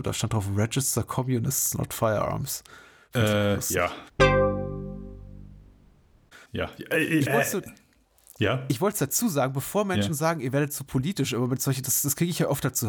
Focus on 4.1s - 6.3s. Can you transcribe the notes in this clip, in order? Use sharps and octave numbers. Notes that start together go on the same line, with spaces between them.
G1 G4 C5 D6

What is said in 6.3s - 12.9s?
ja. Ich, äh, wusste, Ja. Ich wollte es dazu sagen, bevor Menschen Ja. sagen, ihr werdet zu politisch, aber mit solchen, das, das kriege ich ja oft dazu